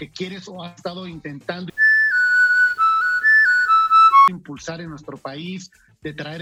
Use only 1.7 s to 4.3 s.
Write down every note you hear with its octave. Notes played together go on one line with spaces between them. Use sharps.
A6
F#6
E6
F#6
A6
F#6
E6
E6
C#6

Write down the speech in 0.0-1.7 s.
que quieres o has estado intentando